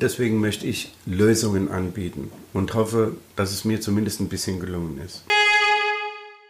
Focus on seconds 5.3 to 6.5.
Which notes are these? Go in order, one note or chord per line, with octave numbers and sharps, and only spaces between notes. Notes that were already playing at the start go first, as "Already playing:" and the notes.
Already playing: G#4